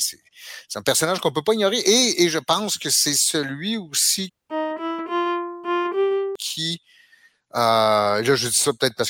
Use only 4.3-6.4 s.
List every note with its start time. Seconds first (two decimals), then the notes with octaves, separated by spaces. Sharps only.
4.51 D#4
4.79 E4
5.09 F4
5.65 F4
5.94 G4